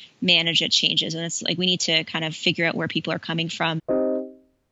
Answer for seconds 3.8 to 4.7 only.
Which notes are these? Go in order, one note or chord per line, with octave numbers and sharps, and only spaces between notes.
C4 D#4 G4 C5 D#5